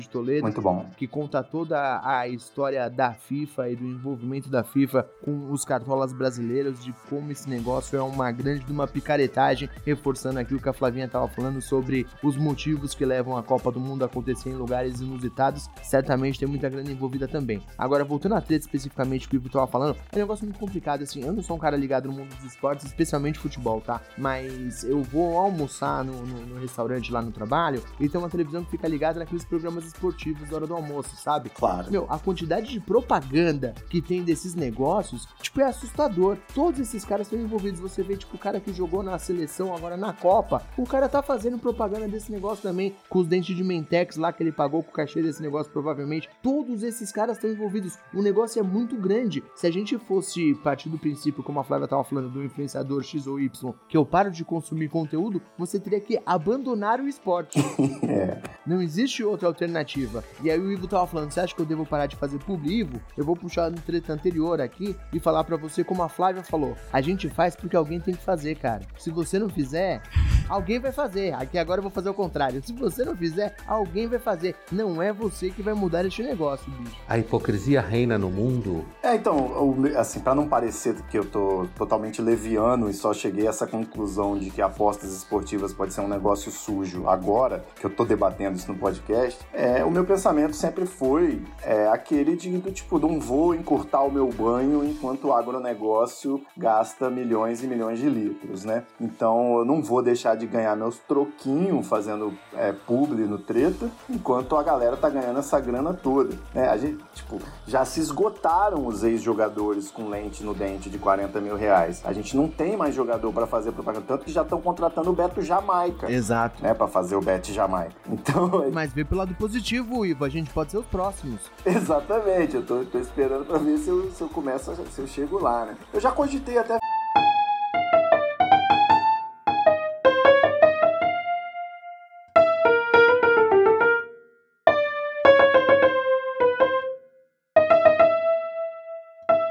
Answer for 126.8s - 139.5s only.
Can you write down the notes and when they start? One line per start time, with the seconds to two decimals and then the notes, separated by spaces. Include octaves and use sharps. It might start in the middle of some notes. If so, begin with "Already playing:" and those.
Already playing: A5
127.16 G#5
127.74 F5
127.93 E5
128.12 D5
128.40 F#5
128.52 G5
128.70 G#5
128.90 A5
129.47 G#5
129.66 D#5
130.05 C5
130.25 C#5
130.43 D5
130.62 D#5
130.82 E5
131.02 F5
132.36 E5
132.65 A#4
132.94 A#4
133.08 B4
133.23 A#4
133.37 A4
133.51 G4
133.66 A4
133.81 A#4
134.67 D5
135.25 C#5
135.39 C#5
135.54 C5
135.69 C#5
135.82 C5
136.40 B4
136.60 C5
137.56 D#5
137.70 E5
137.85 D#5
137.99 E5
139.29 E5